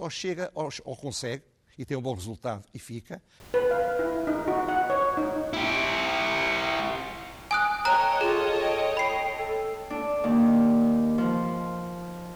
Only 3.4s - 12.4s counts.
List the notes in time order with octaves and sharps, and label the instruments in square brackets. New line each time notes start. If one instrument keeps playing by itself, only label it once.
[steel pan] B4
F5
E4
D#4
F#4
F#5
C#5
D#4
[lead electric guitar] E4 G4
[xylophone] G#5 D#6 F#6
[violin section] A4 C#5 D#5 [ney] G5 [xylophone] A#5 F#6
[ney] F4 [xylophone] G#4
[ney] G5
[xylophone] B5 C7
[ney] A4
[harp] D4
D#2
F3